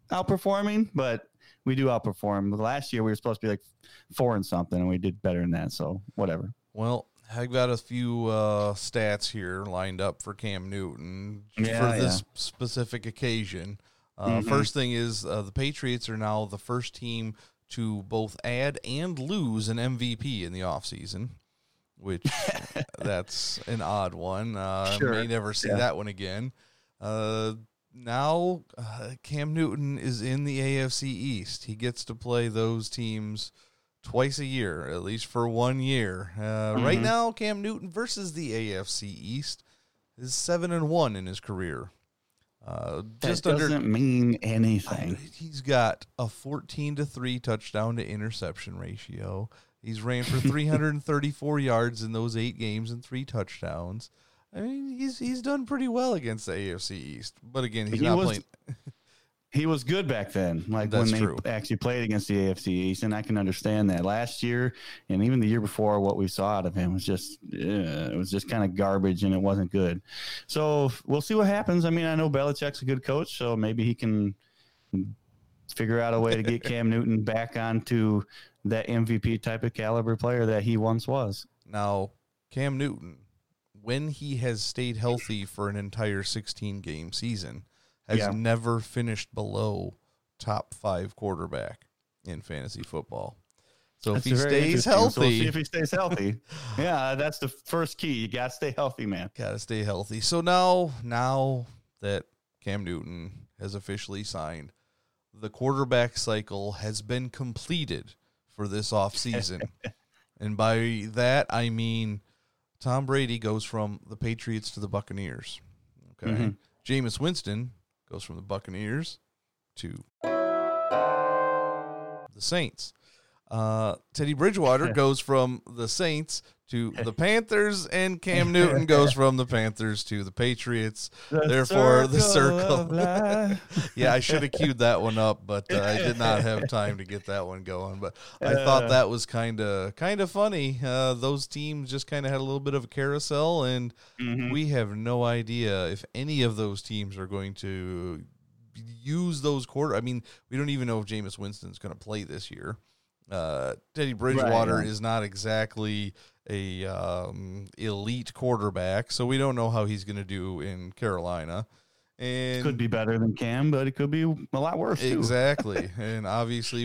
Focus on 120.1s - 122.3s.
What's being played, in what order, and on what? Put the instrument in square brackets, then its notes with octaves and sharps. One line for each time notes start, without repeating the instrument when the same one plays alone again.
[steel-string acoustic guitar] F#3 E4 [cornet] E5
[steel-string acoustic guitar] D3 D#3 F#5 [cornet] C5